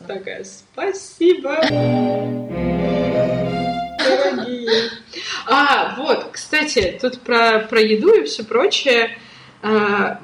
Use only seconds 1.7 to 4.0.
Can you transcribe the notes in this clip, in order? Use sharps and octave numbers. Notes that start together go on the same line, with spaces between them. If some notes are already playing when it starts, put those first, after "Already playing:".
Already playing: B2 G#3 D4 G5
C2 C3 F3 G#3 B3
D5
D#5
F5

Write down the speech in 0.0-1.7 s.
такая, спасибо,